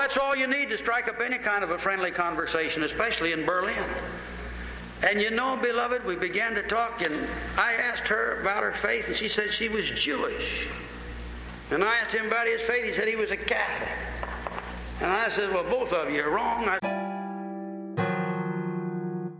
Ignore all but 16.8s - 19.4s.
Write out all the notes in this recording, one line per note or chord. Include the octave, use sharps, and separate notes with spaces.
G3 E4 F4 D5 G#5
D#3 F3 F#3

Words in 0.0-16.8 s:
that's all you need to strike up any kind of a friendly conversation, especially in Berlin. And you know, beloved, we began to talk, and I asked her about her faith, and she said she was Jewish. And I asked him about his faith. He said he was a Catholic. And I said, Well, both of you are wrong. I